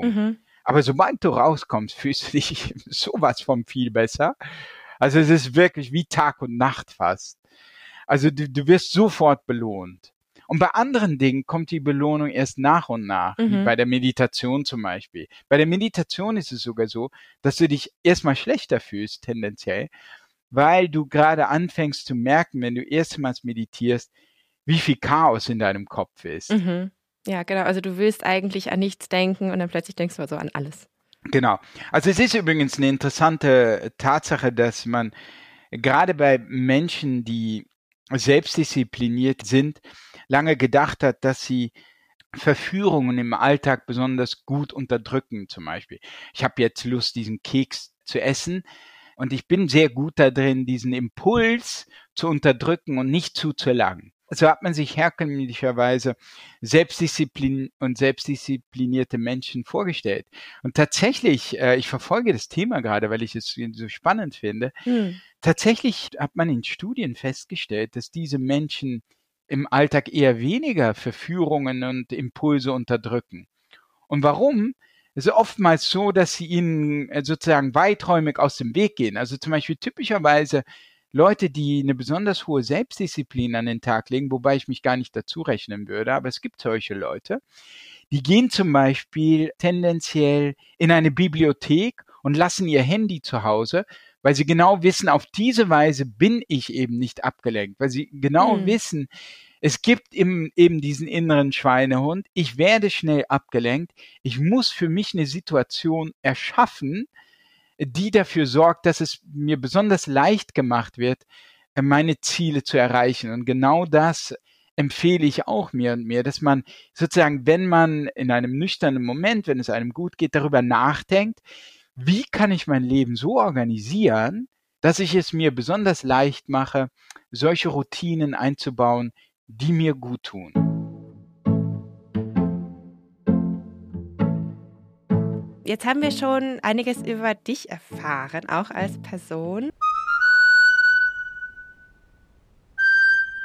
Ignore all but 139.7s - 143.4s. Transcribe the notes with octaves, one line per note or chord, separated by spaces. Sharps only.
D#6
E6
F6
F#6
G6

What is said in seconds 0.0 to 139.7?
Mhm. Aber sobald du rauskommst, fühlst du dich sowas von viel besser. Also es ist wirklich wie Tag und Nacht fast. Also du, du wirst sofort belohnt. Und bei anderen Dingen kommt die Belohnung erst nach und nach, mhm. wie bei der Meditation zum Beispiel. Bei der Meditation ist es sogar so, dass du dich erstmal schlechter fühlst, tendenziell, weil du gerade anfängst zu merken, wenn du erstmals meditierst, wie viel Chaos in deinem Kopf ist. Mhm. Ja, genau. Also du willst eigentlich an nichts denken und dann plötzlich denkst du also an alles. Genau. Also es ist übrigens eine interessante Tatsache, dass man gerade bei Menschen, die selbstdiszipliniert sind, lange gedacht hat, dass sie Verführungen im Alltag besonders gut unterdrücken. Zum Beispiel, ich habe jetzt Lust, diesen Keks zu essen, und ich bin sehr gut da drin, diesen Impuls zu unterdrücken und nicht zu zu lang. So hat man sich herkömmlicherweise Selbstdisziplin und selbstdisziplinierte Menschen vorgestellt. Und tatsächlich, äh, ich verfolge das Thema gerade, weil ich es so spannend finde. Hm. Tatsächlich hat man in Studien festgestellt, dass diese Menschen im Alltag eher weniger Verführungen und Impulse unterdrücken. Und warum? Es ist oftmals so, dass sie ihnen äh, sozusagen weiträumig aus dem Weg gehen. Also zum Beispiel typischerweise Leute, die eine besonders hohe Selbstdisziplin an den Tag legen, wobei ich mich gar nicht dazu rechnen würde, aber es gibt solche Leute, die gehen zum Beispiel tendenziell in eine Bibliothek und lassen ihr Handy zu Hause, weil sie genau wissen, auf diese Weise bin ich eben nicht abgelenkt, weil sie genau mhm. wissen, es gibt im, eben diesen inneren Schweinehund, ich werde schnell abgelenkt, ich muss für mich eine Situation erschaffen, die dafür sorgt, dass es mir besonders leicht gemacht wird, meine Ziele zu erreichen. Und genau das empfehle ich auch mir und mir, dass man sozusagen, wenn man in einem nüchternen Moment, wenn es einem gut geht, darüber nachdenkt, wie kann ich mein Leben so organisieren, dass ich es mir besonders leicht mache, solche Routinen einzubauen, die mir gut tun. Jetzt haben wir schon einiges über dich erfahren, auch als Person.